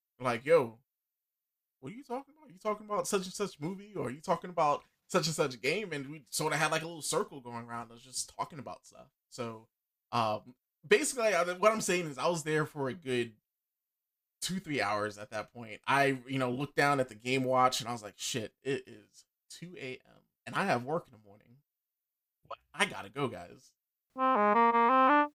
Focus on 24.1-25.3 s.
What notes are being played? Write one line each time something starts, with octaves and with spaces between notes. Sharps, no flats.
C4
G#3
A#3
A#3
C4
D4